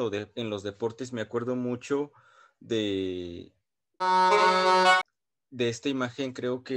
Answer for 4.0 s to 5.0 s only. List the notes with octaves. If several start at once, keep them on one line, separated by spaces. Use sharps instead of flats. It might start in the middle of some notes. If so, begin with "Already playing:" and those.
Already playing: F#3
G#3
F#3
F#3
F#4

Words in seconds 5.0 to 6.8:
de esta imagen, creo que